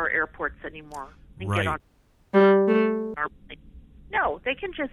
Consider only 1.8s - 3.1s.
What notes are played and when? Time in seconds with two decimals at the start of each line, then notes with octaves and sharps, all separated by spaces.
2.34 G3
2.68 A3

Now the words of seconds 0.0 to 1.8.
our airports anymore and Right. get on